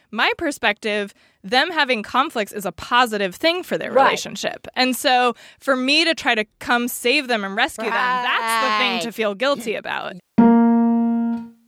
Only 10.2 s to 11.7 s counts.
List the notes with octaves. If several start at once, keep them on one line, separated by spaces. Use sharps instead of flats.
A#3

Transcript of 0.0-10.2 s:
my perspective, them having conflicts is a positive thing for their Right. relationship. And so for me to try to come save them and rescue them, that's the thing to feel guilty about.